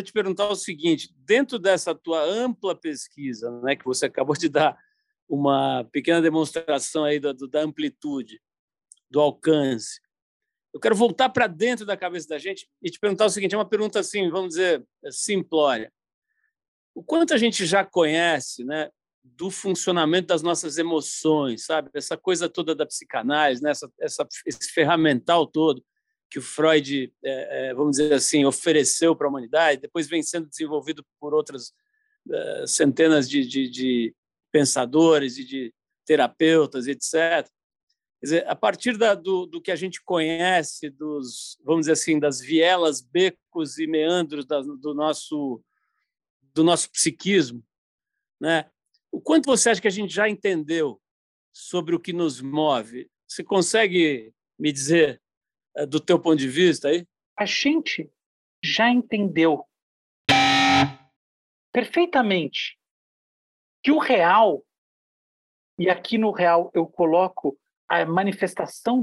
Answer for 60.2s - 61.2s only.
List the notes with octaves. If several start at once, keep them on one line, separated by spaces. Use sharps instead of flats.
C#3 G5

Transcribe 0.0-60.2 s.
te perguntar o seguinte: dentro dessa tua ampla pesquisa, né, que você acabou de dar uma pequena demonstração aí da, da amplitude, do alcance, eu quero voltar para dentro da cabeça da gente e te perguntar o seguinte: é uma pergunta assim, vamos dizer, simplória. O quanto a gente já conhece, né, do funcionamento das nossas emoções, sabe? Essa coisa toda da psicanálise, né? essa, essa, esse ferramental todo que o Freud, é, é, vamos dizer assim, ofereceu para a humanidade, depois vem sendo desenvolvido por outras é, centenas de, de, de pensadores e de terapeutas, etc. Quer dizer, a partir da, do, do, que a gente conhece dos, vamos dizer assim, das vielas, becos e meandros da, do nosso do nosso psiquismo, né? O quanto você acha que a gente já entendeu sobre o que nos move? Você consegue me dizer eh, do teu ponto de vista aí? A gente já entendeu